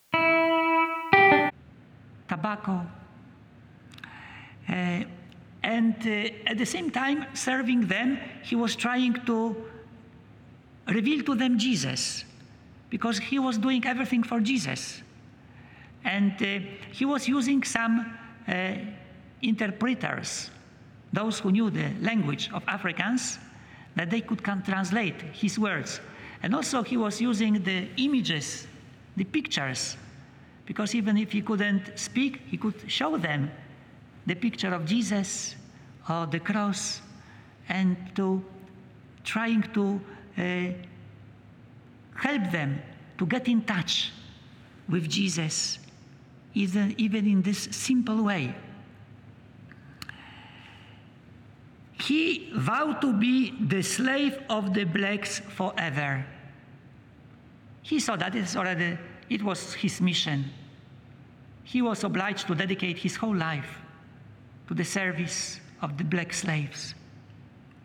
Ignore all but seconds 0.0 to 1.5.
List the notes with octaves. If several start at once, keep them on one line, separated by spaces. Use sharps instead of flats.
E4
G4
D4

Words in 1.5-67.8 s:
tobacco. And uh, at the same time, serving them, he was trying to reveal to them Jesus because he was doing everything for Jesus. And uh, he was using some uh, interpreters, those who knew the language of Africans, that they could translate his words. And also, he was using the images, the pictures, because even if he couldn't speak, he could show them the picture of Jesus or the cross and to trying to uh, help them to get in touch with Jesus, even, even in this simple way. He vowed to be the slave of the blacks forever. He saw that it's already, it was his mission. He was obliged to dedicate his whole life to the service of the black slaves.